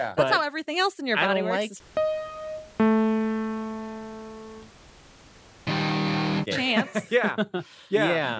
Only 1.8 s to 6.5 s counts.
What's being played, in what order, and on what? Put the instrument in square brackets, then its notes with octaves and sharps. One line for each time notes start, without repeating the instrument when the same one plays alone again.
[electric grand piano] D#5
A3
[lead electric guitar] D#3 G3